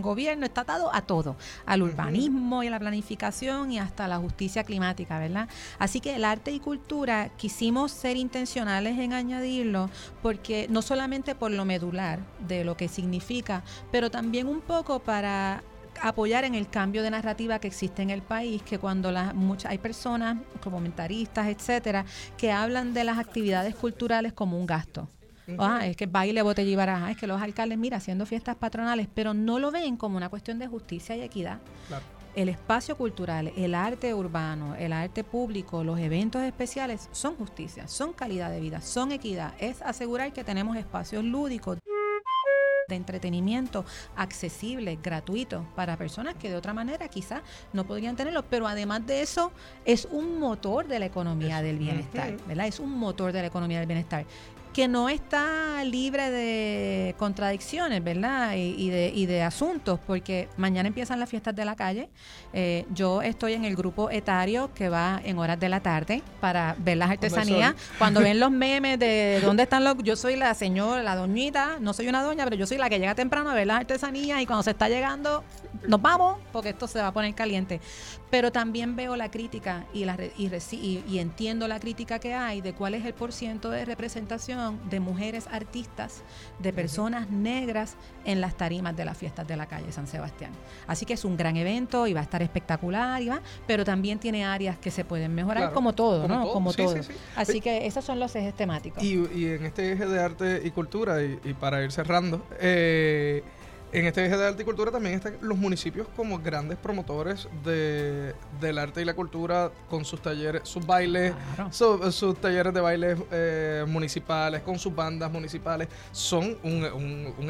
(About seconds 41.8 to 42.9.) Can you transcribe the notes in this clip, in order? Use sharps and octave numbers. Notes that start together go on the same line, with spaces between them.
G#4
C6
C#5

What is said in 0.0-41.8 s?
gobierno, está atado a todo, al urbanismo y a la planificación y hasta la justicia climática, ¿verdad? Así que el arte y cultura quisimos ser intencionales en añadirlo porque no solamente por lo medular, de lo que significa, pero también un poco para apoyar en el cambio de narrativa que existe en el país, que cuando las muchas hay personas, comentaristas, etcétera, que hablan de las actividades culturales como un gasto. Ah, es que baile, botella y baraja, es que los alcaldes, mira, haciendo fiestas patronales, pero no lo ven como una cuestión de justicia y equidad. Claro el espacio cultural, el arte urbano, el arte público, los eventos especiales son justicia, son calidad de vida, son equidad. Es asegurar que tenemos espacios lúdicos